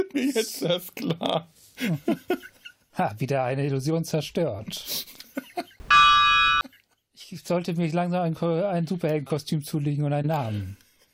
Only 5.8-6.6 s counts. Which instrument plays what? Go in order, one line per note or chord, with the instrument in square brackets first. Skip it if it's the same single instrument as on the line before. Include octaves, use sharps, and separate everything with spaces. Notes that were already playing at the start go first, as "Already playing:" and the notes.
[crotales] D6 E6 F#6 G#6 D#7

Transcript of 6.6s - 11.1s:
Ich sollte mich langsam ein, ein Superheldenkostüm zulegen und einen Namen.